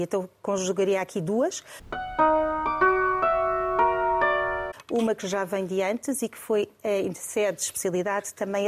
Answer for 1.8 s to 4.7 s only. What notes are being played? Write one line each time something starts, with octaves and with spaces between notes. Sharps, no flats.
F#5
D#4
D6
F#4
E5
A#4
D5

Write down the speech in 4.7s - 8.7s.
uma que já vem de antes e que foi eh, em sede de especialidade também